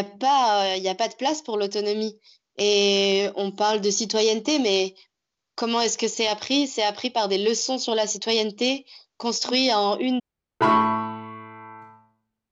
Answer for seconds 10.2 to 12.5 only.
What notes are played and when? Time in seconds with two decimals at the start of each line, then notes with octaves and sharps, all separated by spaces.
10.61 A2 B5 C#6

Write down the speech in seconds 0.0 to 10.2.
pas, il a pas de place pour l'autonomie. Et on parle de citoyenneté, mais comment est-ce que c'est appris? C'est appris par des leçons sur la citoyenneté, construit en une,